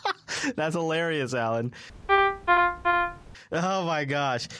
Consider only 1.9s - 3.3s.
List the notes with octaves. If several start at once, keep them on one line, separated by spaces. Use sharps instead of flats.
G4
F4
F4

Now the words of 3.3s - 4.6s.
Oh my gosh.